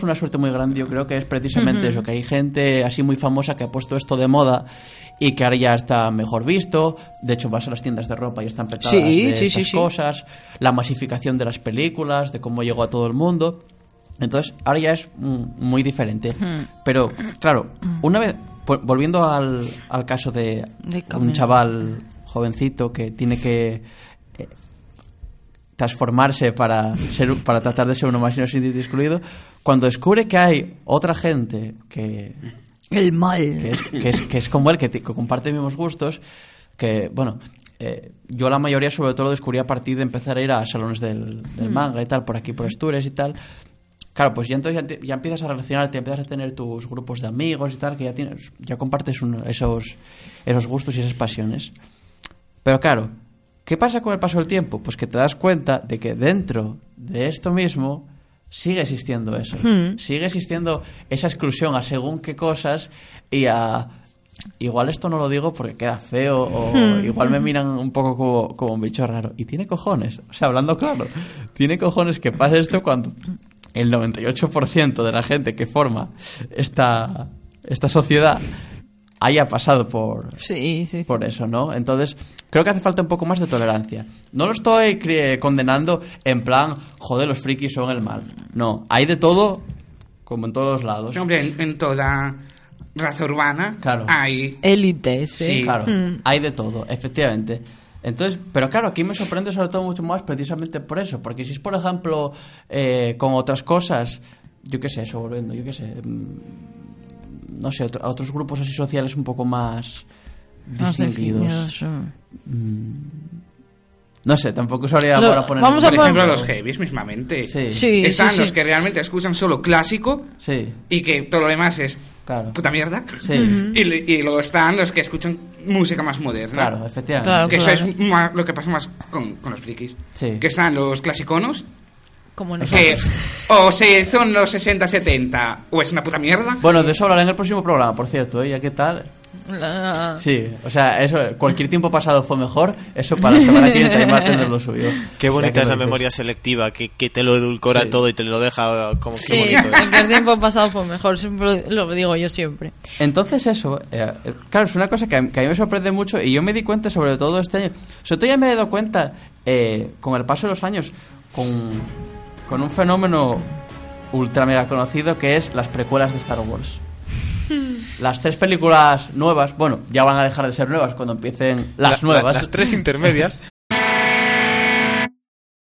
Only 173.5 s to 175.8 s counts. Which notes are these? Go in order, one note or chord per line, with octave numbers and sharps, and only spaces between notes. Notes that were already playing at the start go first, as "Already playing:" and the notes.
A3 B3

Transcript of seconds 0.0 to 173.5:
una suerte muy grande, yo creo que es precisamente eso, que hay gente así muy famosa que ha puesto esto de moda y que ahora ya está mejor visto. De hecho, vas a las tiendas de ropa y están petadas Sí, de sí, esas sí. cosas, la masificación de las películas, de cómo llegó a todo el mundo. Entonces, ahora ya es mm, muy diferente. Pero, claro, una vez, vo- volviendo al, al caso de, De un chaval jovencito que tiene que eh, transformarse para ser para tratar de ser uno más y no sentirse excluido cuando descubre que hay otra gente que, El mal. que, es, que, es, que es como él que, que comparte mismos gustos que bueno eh, yo la mayoría sobre todo lo descubrí a partir de empezar a ir a salones del, del manga y tal por aquí por Asturias y tal Claro, pues ya entonces ya, te- ya empiezas a relacionarte, empiezas a tener tus grupos de amigos y tal, que ya tienes, ya compartes esos, esos gustos y esas pasiones. Pero claro, ¿qué pasa con el paso del tiempo? Pues que te das cuenta de que dentro de esto mismo sigue existiendo eso. Sigue existiendo esa exclusión a según qué cosas y a... Igual esto no lo digo porque queda feo o igual me miran un poco como, como un bicho raro. Y tiene cojones, o sea, hablando claro, tiene cojones que pase esto cuando el 98% de la gente que forma esta, esta sociedad haya pasado por, Sí, sí, sí. por eso, ¿no? Entonces, creo que hace falta un poco más de tolerancia. No lo estoy cri- condenando en plan, joder, los frikis son el mal. No, hay de todo, como en todos lados. Hombre, en, en toda raza urbana Claro. hay... Élites, Sí. ¿eh? Claro, Mm. hay de todo, efectivamente. Entonces, pero claro, aquí me sorprende sobre todo mucho más precisamente por eso, porque si es, por ejemplo, eh, con otras cosas, yo qué sé, eso volviendo, yo qué sé, mm, no sé, otro- a otros grupos así sociales un poco más distinguidos. mm. No sé, tampoco sabría Lo- ahora poner... vamos a Por ejemplo, ejemplo. los heavies mismamente. Sí, sí, Están sí, los sí. que realmente escuchan solo clásico y que todo lo demás es claro. puta mierda. Sí, Y, luego están los que escuchan música más moderna. claro, efectivamente. Claro, Que claro. eso es más lo que pasa más con, con los frikis. Sí. Que están los clasiconos, Como que o se son los 60-70 o es una puta mierda. Bueno, de eso hablaré en el próximo programa, por cierto, ¿eh? ¿Ya qué tal? Sí, o sea, eso, cualquier tiempo pasado fue mejor, eso para la semana que viene va a tener lo suyo. Qué bonita que es la dices. memoria selectiva, que, que te lo edulcora Sí. todo y te lo deja como Sí, qué bonito que el tiempo pasado fue mejor, siempre lo digo yo siempre. Entonces eso, eh, eh, claro, es una cosa que a, que a mí me sorprende mucho y yo me di cuenta sobre todo este año, sobre todo ya me he dado cuenta eh, con el paso de los años, con, con un fenómeno ultra mega conocido que es las precuelas de Star Wars. Las tres películas nuevas, bueno, ya van a dejar de ser nuevas cuando empiecen las La- nuevas. la- las tres intermedias.